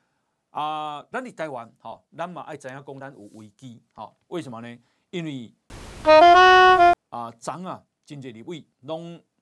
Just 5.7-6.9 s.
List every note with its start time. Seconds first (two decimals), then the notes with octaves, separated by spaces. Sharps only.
6.07 D#4
6.21 F4
6.35 F#4
6.78 F4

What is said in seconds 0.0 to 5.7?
啊，咱你台湾，好，咱嘛爱知影讲咱有危机，好，为什么呢？因为